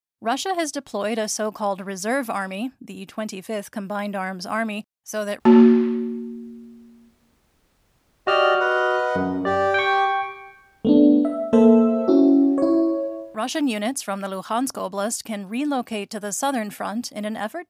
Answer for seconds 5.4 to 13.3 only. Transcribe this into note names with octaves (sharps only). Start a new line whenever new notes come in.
A#3 F#4
F#4 G4 D5 D#5 F6
B4 D#5 F#5
F#2
G4 D5
G5 C#6
A3 B3 D4
E5
A#3 A4 C5 E5 E6
C#4 E4 F#4
E4 C#5